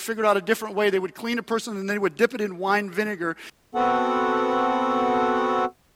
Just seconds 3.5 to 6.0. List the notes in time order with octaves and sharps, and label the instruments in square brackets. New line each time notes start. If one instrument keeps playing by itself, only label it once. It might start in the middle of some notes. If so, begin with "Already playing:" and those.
[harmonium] B3 C4 F#4 A4 F#5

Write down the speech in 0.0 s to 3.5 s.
figured out a different way. They would clean a person, and they would dip it in wine vinegar,